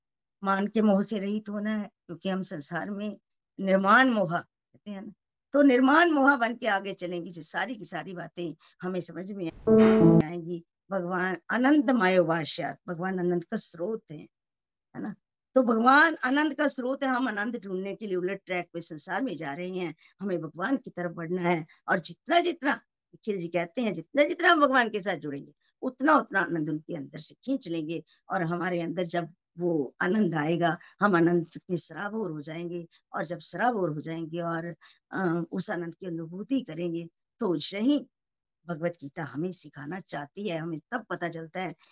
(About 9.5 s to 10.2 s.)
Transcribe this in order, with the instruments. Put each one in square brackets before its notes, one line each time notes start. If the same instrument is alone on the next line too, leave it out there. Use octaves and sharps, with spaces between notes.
[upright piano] A3
E3